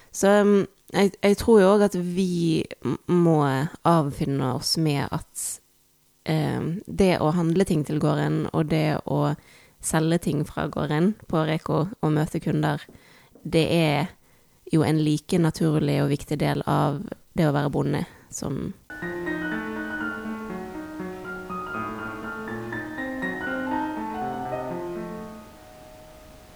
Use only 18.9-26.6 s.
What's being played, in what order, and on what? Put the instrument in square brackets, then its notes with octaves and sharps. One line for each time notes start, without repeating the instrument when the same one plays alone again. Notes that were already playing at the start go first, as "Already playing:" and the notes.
Already playing: [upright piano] F#6 A6
[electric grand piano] F3 [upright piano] A#6
[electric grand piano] D#4 [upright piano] A#6
[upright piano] F#6
[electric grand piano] A3 [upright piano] A6
[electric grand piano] D#4 [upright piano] F#6
[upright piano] F#6
[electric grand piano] A3 [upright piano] F6
[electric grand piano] A3
F#3
D#4
F#3
[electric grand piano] F#3 [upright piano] F6
[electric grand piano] F#3 [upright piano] D#6
[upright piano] F6
[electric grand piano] A2 [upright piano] D#6
[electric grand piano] A3 [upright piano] F6
[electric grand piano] A3 [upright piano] F6
[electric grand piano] A#2 [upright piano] A6
[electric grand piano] D#4 [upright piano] A6
[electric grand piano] C4 [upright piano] A#6
[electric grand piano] F#3 [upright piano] A#6
[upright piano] F#6
[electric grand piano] C4 [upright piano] F6
[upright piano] A5
[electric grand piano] D#4 [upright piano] A#5
[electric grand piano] A3 [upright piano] A5
[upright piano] F#5
[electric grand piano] C3
[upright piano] F#5
[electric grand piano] C3
[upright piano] D#5
[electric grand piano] F3
A3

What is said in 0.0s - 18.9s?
Så um, jeg, jeg tror jo òg at vi må avfinne oss med at eh, det å handle ting til gården, og det å selge ting fra gården på Reko og møte kunder, det er jo en like naturlig og viktig del av det å være bonde som